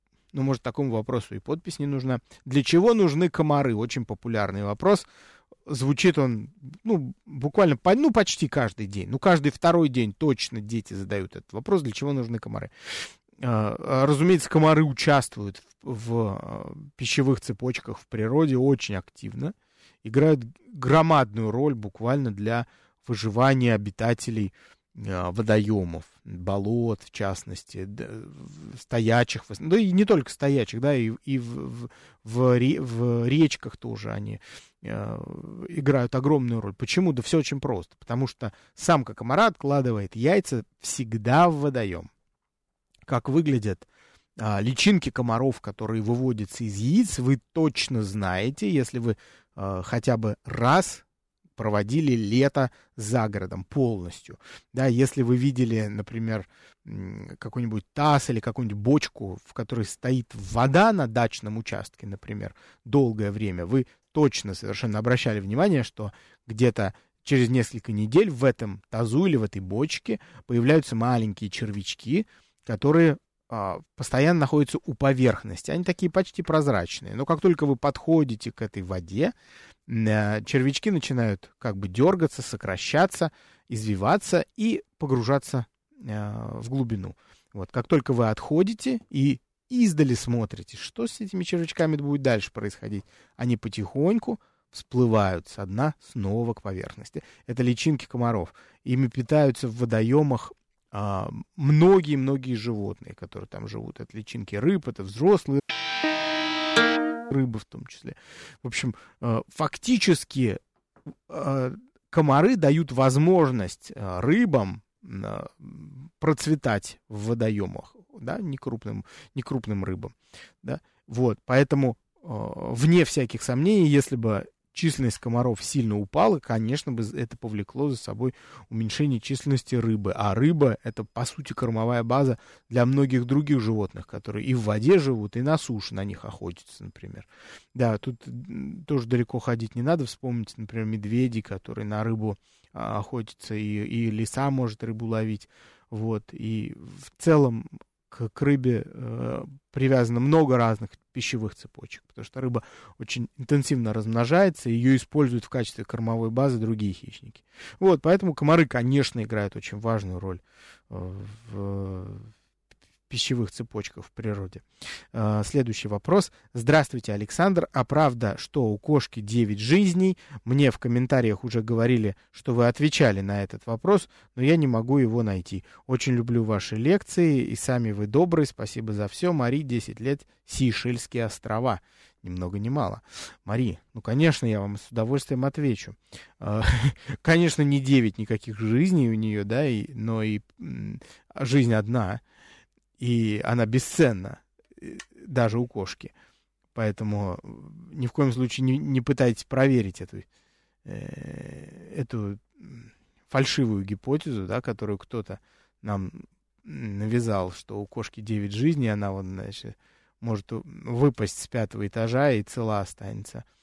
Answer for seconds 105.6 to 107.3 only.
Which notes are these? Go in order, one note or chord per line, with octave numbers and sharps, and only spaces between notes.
E4 G5
D#4
A#3